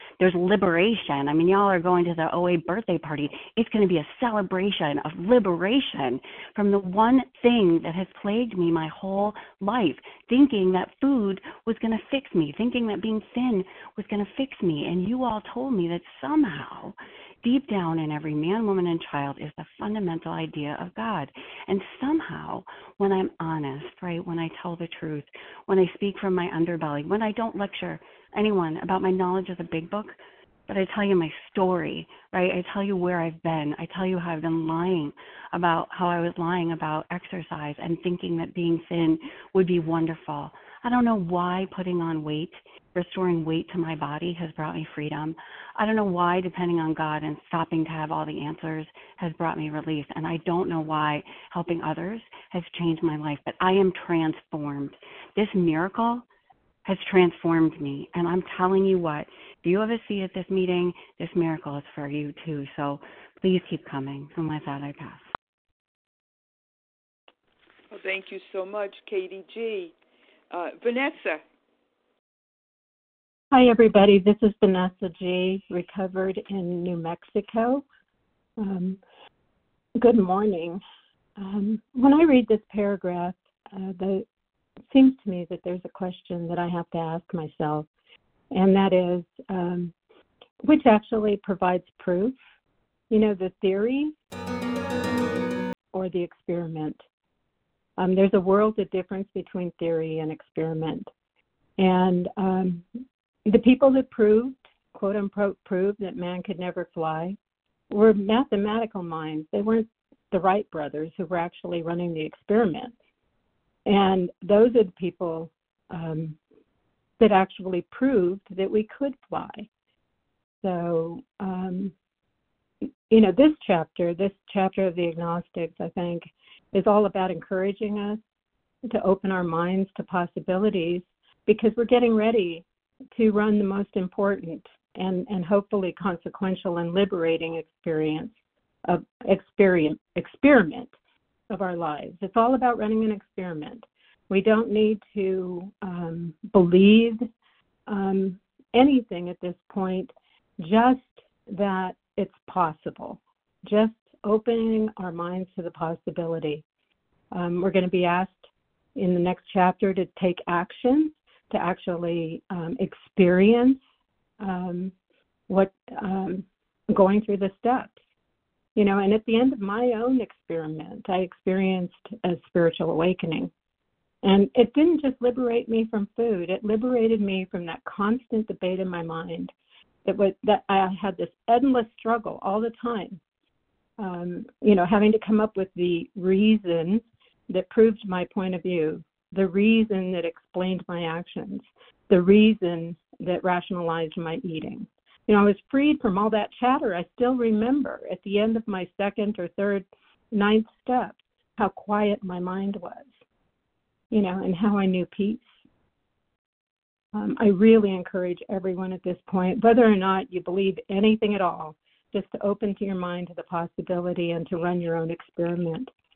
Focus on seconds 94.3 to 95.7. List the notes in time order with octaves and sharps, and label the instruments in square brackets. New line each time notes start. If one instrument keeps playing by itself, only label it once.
[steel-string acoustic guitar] F#2 B3
F#3 B3
F#2 A#3
F#2 C#4
D#3 B3
F#2 A#3
D#3 B3
F#3
F#3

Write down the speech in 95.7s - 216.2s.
or the experiment. Um, there's a world of difference between theory and experiment. And um, the people that proved, quote unquote, proved that man could never fly were mathematical minds. They weren't the Wright brothers who were actually running the experiment. And those are the people um, that actually proved that we could fly. So, um, you know, this chapter, this chapter of the agnostics, I think, is all about encouraging us to open our minds to possibilities because we're getting ready to run the most important and, and hopefully consequential and liberating experience of experience experiment of our lives. It's all about running an experiment. We don't need to um, believe um, anything at this point, just that it's possible. Just opening our minds to the possibility. Um, we're going to be asked in the next chapter to take action, to actually um, experience um, what um, going through the steps. You know, and at the end of my own experiment, I experienced a spiritual awakening. And it didn't just liberate me from food, it liberated me from that constant debate in my mind that was that I had this endless struggle all the time. Um, you know, having to come up with the reason that proved my point of view, the reason that explained my actions, the reason that rationalized my eating. You know, I was freed from all that chatter. I still remember at the end of my second or third, ninth step how quiet my mind was you know, and how I knew peace. Um, I really encourage everyone at this point, whether or not you believe anything at all, just to open to your mind to the possibility and to run your own experiment.